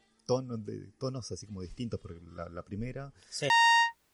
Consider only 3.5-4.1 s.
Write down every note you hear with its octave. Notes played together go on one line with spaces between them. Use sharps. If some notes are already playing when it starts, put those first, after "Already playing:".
Already playing: A#5